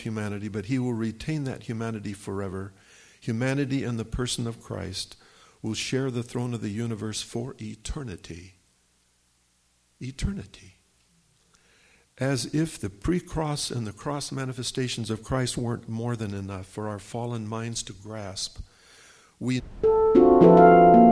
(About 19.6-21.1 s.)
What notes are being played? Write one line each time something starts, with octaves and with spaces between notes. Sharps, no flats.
A4
C4 D4 F4 F#4
F3 E4 F4 A4 B4
F5
A#3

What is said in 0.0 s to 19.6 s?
humanity, but he will retain that humanity forever. Humanity and the person of Christ will share the throne of the universe for eternity. Eternity. As if the pre cross and the cross manifestations of Christ weren't more than enough for our fallen minds to grasp, we